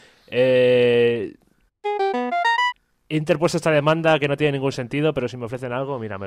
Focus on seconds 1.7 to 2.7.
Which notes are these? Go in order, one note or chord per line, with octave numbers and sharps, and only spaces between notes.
G#4
G4
B3
F5
A#5
B5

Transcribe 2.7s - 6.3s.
interpuesto esta demanda que no tiene ningún sentido, pero si me ofrecen algo, mira, me